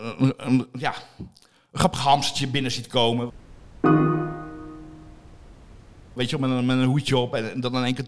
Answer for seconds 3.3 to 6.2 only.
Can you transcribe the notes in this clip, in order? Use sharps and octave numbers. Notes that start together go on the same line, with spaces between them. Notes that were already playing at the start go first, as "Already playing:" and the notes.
D#3 F4 C#6 D#6 F#6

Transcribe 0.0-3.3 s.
een- een- ja, een grappig hamstertje binnen ziet komen.